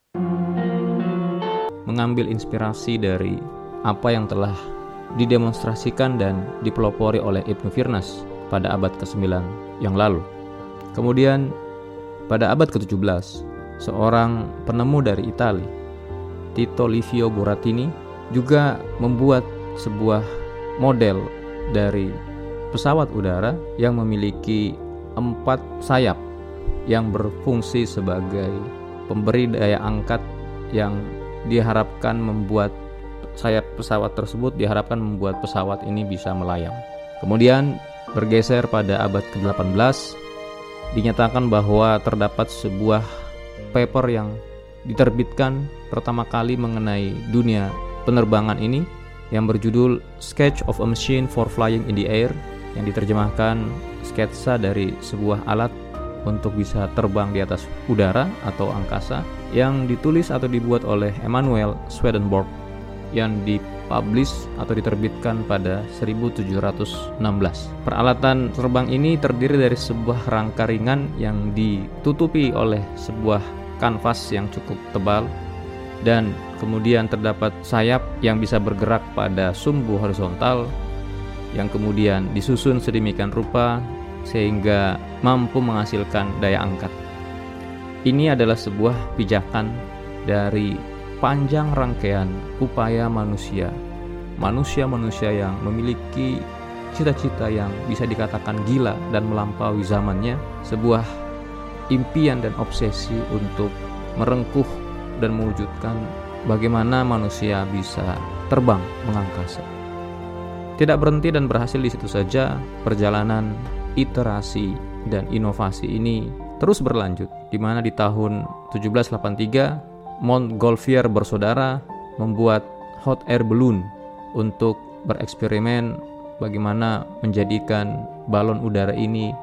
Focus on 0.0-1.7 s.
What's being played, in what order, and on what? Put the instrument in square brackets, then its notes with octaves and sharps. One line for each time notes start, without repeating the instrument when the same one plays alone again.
[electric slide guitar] F#2 [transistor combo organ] F3
[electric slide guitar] A#3
F#3
A4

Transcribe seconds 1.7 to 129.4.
mengambil inspirasi dari apa yang telah didemonstrasikan dan dipelopori oleh Ibnu Firnas pada abad ke-9 yang lalu. Kemudian pada abad ke-17, seorang penemu dari Italia, Tito Livio Burattini, juga membuat sebuah model dari pesawat udara yang memiliki empat sayap yang berfungsi sebagai pemberi daya angkat yang diharapkan membuat sayap pesawat tersebut diharapkan membuat pesawat ini bisa melayang. Kemudian bergeser pada abad ke-18 dinyatakan bahwa terdapat sebuah paper yang diterbitkan pertama kali mengenai dunia penerbangan ini yang berjudul Sketch of a Machine for Flying in the Air yang diterjemahkan sketsa dari sebuah alat untuk bisa terbang di atas udara atau angkasa yang ditulis atau dibuat oleh Emmanuel Swedenborg yang dipublish atau diterbitkan pada 1716. Peralatan terbang ini terdiri dari sebuah rangka ringan yang ditutupi oleh sebuah kanvas yang cukup tebal dan kemudian terdapat sayap yang bisa bergerak pada sumbu horizontal yang kemudian disusun sedemikian rupa sehingga mampu menghasilkan daya angkat. Ini adalah sebuah pijakan dari panjang rangkaian upaya manusia, manusia-manusia yang memiliki cita-cita yang bisa dikatakan gila dan melampaui zamannya, sebuah impian dan obsesi untuk merengkuh dan mewujudkan bagaimana manusia bisa terbang mengangkasa. Tidak berhenti dan berhasil di situ saja, perjalanan iterasi dan inovasi ini terus berlanjut, di mana di tahun 1783 Montgolfier bersaudara membuat hot air balloon untuk bereksperimen bagaimana menjadikan balon udara ini